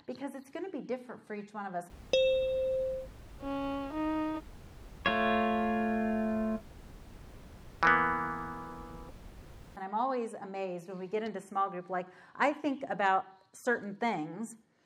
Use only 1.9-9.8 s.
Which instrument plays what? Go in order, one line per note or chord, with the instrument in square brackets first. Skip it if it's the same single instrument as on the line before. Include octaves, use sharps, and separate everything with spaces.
[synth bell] C5
[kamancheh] C#4
D#4
[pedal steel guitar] A3 F4 C#5
[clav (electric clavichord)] E3 A#3 B3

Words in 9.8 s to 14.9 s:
And I'm always amazed when we get into small group. Like, I think about certain things